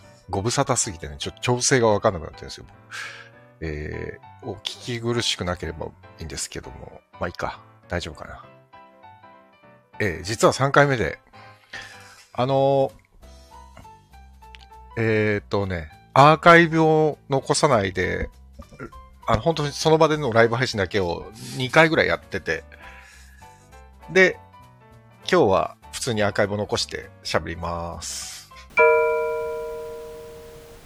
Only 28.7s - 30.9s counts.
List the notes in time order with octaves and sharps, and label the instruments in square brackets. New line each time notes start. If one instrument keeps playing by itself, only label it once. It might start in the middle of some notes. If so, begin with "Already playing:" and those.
[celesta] A#4 D#5 B5 F6 D7